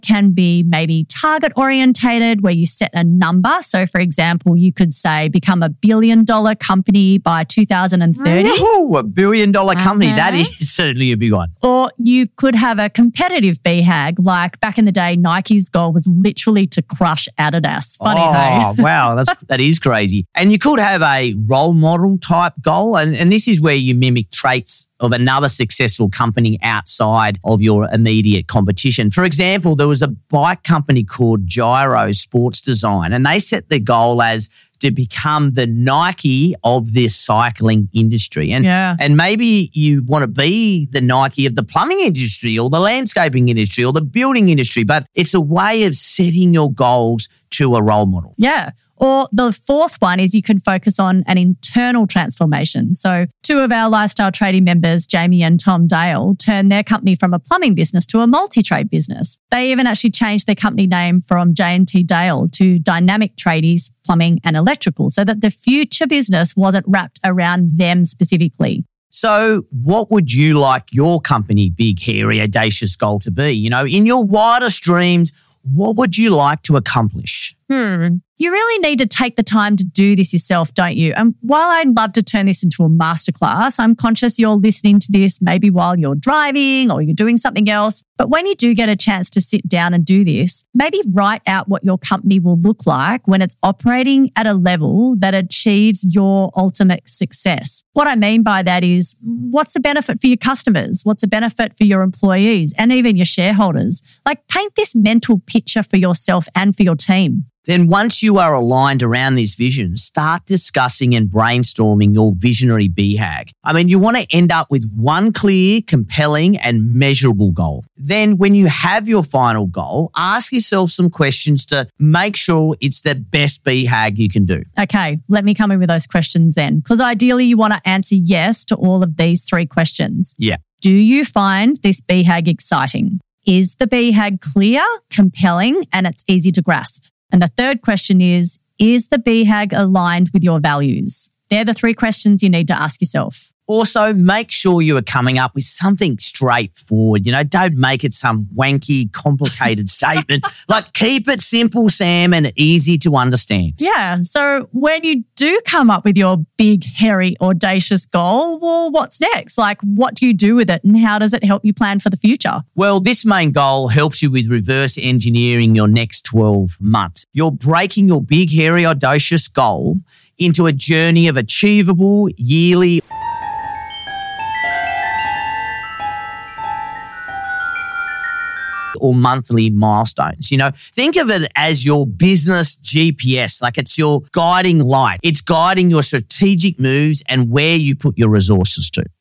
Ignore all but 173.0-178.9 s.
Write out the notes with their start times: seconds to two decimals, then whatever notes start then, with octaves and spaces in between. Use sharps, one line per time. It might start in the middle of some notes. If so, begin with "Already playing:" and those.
173.10 A5 A#6
173.21 A#5
173.27 A5 G6
173.42 G#5 A#6
173.53 A5
173.59 A#6
173.64 G#5
173.75 C#7
173.90 G7
174.07 G5 G#6
174.22 G7
174.39 A5 E7
174.55 B6
174.64 F5
174.71 F#5 G6
174.84 G5 E7
174.93 G#5
175.03 A5 A6
175.14 A5
175.19 F7
175.25 G#5
175.35 A5 A6
175.52 A6
175.68 A6
175.83 E6
176.00 G#5 E6
176.16 E6
176.32 A#6
176.48 D7
176.58 A5
176.64 G#5 G6
176.80 A#6
176.95 A#6
177.12 F#6
177.28 G5 A#6
177.44 F#6
177.60 F6
177.76 D7
177.92 F6
178.08 A6
178.24 A#6
178.40 A#6
178.56 G6
178.73 D6